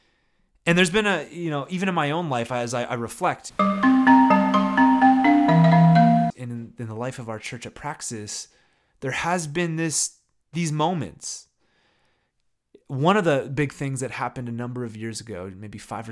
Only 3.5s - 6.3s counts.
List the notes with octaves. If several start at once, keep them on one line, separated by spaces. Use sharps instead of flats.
G3 D6
C4 C6
C4 A#5
G3 A5
G3 C6
C4 A#5
C4 G5
D4 F5
E3 E5
E5
E3 F5
A#3 F5